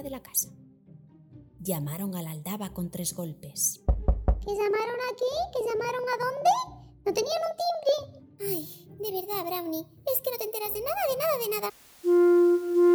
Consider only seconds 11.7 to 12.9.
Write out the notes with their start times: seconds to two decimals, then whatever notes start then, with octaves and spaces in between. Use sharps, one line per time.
12.04 F4
12.75 F4